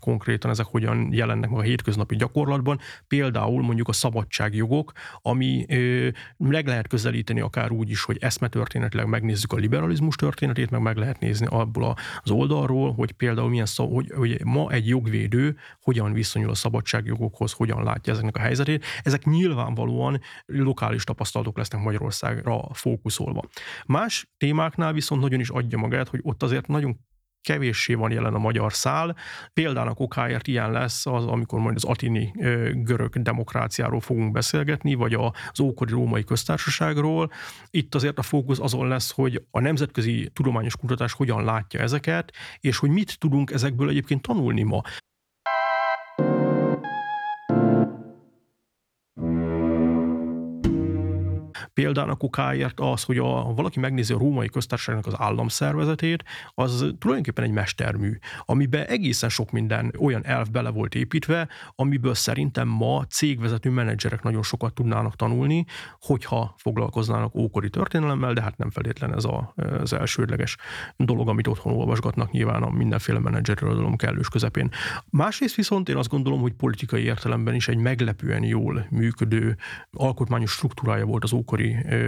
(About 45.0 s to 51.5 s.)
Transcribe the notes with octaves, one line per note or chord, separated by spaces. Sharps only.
E5 G5 B5 C6
D3 D#3 F#3 A#3 C4 C5
G#5
A#2 D3 A3 C4 E4 F4
E2
F#2 D#3 E4